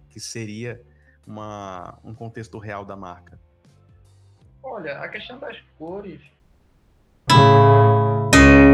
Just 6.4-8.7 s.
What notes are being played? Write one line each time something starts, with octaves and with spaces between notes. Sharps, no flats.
A2 C#3 E4
C#2 C#3 D#5